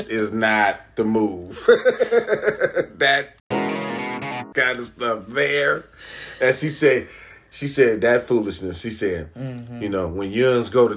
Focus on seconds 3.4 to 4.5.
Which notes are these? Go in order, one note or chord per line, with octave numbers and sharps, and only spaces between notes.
B2 E3 G#3 C#4 F#4 A#4
D#3
C#3
A#2
B2
C#3
B2